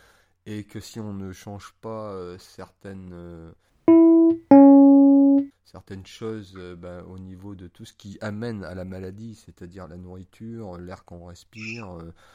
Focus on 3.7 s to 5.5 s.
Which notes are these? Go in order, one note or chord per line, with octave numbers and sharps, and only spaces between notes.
E4
C#4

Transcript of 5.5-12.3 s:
certaines choses euh, ben, au niveau de tout ce qui amène à la maladie, c'est-à-dire la nourriture, l'air qu'on respire, euh,